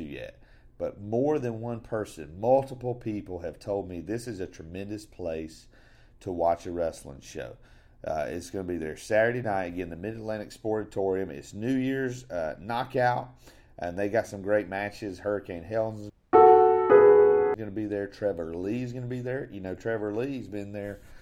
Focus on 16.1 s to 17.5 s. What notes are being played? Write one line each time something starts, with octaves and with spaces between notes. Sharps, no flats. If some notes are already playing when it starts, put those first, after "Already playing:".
F#4 A4
G#4 B4